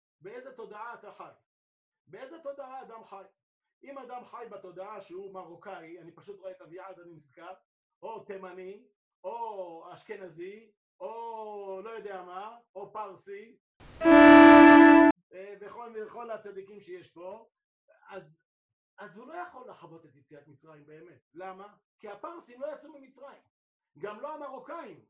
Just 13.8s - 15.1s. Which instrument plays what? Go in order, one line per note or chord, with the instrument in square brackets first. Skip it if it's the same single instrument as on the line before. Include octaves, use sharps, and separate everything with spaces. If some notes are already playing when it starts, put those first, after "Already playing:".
[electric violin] D4 E4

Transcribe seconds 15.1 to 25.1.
אה, וכל הצדיקים שיש פה, אז, אז הוא לא יכול לחוות את יציאת מצרים באמת. למה? כי הפרסים לא יצאו ממצרים. גם לא המרוקאים.